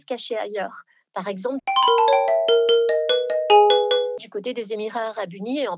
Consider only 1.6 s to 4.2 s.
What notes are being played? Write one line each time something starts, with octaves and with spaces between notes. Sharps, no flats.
G5
C6
A#4 B5
A5
C#5 G5
E5
A#4
A#4
D#5
B4
D#5
G#4 G#5
B4
B4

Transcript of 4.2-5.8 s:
du côté des Émirats arabes unis et en